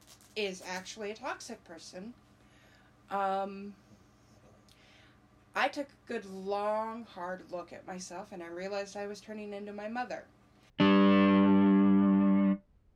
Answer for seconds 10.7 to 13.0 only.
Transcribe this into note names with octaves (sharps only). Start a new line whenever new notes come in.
G3 D4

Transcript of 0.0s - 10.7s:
is actually a toxic person. Um, I took a good long hard look at myself, and I realized I was turning into my mother.